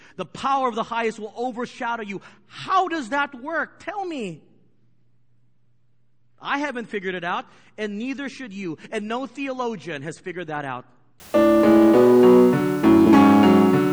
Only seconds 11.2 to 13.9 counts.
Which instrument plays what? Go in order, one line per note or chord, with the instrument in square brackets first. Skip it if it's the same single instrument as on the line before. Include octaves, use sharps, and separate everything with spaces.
[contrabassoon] A2 [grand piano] D4
[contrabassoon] A2 [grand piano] G#3
[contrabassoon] B2 [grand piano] B3
[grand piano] F#3
D3
[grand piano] F#2 [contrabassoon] A2
[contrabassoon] A2
[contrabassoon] G#2 [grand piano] C#4
[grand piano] F#3
D3